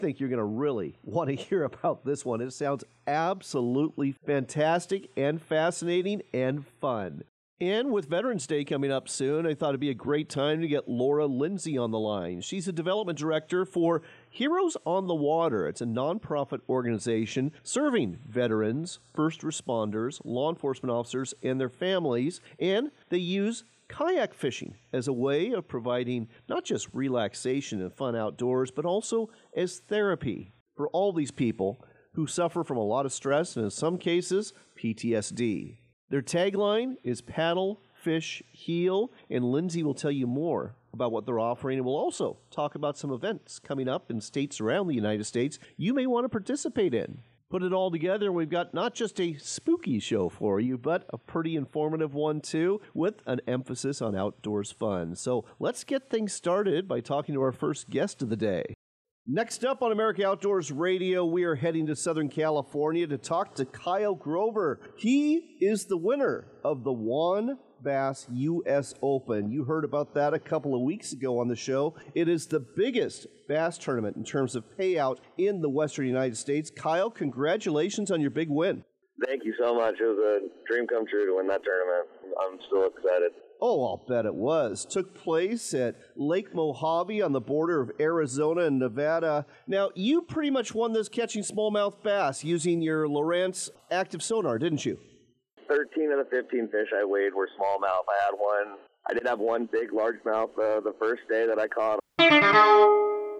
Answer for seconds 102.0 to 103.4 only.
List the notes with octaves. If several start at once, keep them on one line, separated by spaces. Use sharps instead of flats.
E4
D4
G3
G#3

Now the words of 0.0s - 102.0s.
think you're going to really want to hear about this one. It sounds absolutely fantastic and fascinating and fun. And with Veterans Day coming up soon, I thought it'd be a great time to get Laura Lindsay on the line. She's a development director for Heroes on the Water. It's a nonprofit organization serving veterans, first responders, law enforcement officers, and their families. And they use kayak fishing as a way of providing not just relaxation and fun outdoors, but also as therapy for all these people who suffer from a lot of stress and, in some cases, PTSD. Their tagline is paddle, fish, heal, and Lindsay will tell you more about what they're offering and we'll also talk about some events coming up in states around the United States you may want to participate in. Put it all together, and we've got not just a spooky show for you, but a pretty informative one too, with an emphasis on outdoors fun. So let's get things started by talking to our first guest of the day. Next up on America Outdoors Radio, we are heading to Southern California to talk to Kyle Grover. He is the winner of the WON Bass US Open. You heard about that a couple of weeks ago on the show. It is the biggest bass tournament in terms of payout in the Western United States. Kyle, congratulations on your big win. Thank you so much. It was a dream come true to win that tournament. I'm so excited. Oh, I'll bet it was. Took place at Lake Mohave on the border of Arizona and Nevada. Now, you pretty much won this catching smallmouth bass using your Lowrance active sonar, didn't you? 13 of the 15 fish I weighed were smallmouth. I had one I did have one big largemouth uh, the first day that I caught